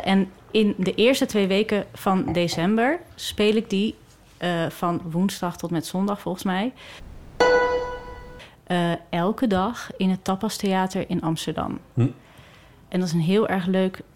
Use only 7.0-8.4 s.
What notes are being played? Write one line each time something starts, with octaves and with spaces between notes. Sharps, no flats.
B4